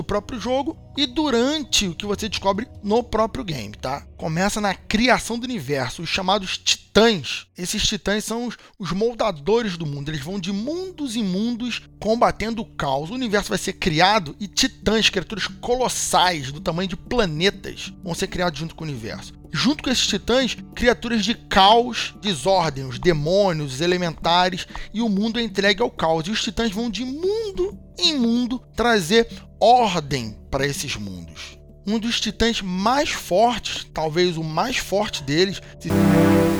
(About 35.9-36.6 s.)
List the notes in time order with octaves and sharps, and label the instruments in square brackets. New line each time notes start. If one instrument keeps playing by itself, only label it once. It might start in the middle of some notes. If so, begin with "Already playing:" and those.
Already playing: [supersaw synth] G2 E3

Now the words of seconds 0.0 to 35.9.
próprio jogo e durante o que você descobre no próprio game, tá? Começa na criação do universo, os chamados titãs. Esses titãs são os, os moldadores do mundo. Eles vão de mundos em mundos combatendo o caos. O universo vai ser criado e titãs, criaturas colossais do tamanho de planetas, vão ser criados junto com o universo. Junto com esses titãs, criaturas de caos, desordem, os demônios, os elementares, e o mundo é entregue ao caos. E os titãs vão de mundo em mundo trazer ordem para esses mundos um dos titãs mais fortes, talvez o mais forte deles, se